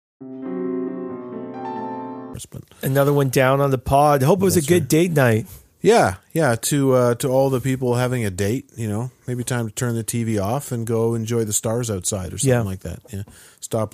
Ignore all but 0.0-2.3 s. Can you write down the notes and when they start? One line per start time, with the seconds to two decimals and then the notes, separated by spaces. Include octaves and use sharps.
0.21 C3
0.42 F#3 C4
0.64 C3
0.87 F#3 C4
1.09 B2
1.32 A3 C4
1.54 B2 G5
1.65 A5
1.76 A3 C4 A5